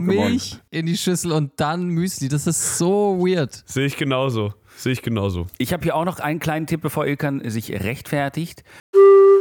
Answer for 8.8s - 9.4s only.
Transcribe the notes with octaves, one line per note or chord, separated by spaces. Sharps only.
G4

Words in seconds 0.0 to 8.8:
Milch in die Schüssel und dann Müsli. Das ist so weird. Sehe ich genauso. Sehe ich genauso. Ich habe hier auch noch einen kleinen Tipp, bevor Ilkan sich rechtfertigt.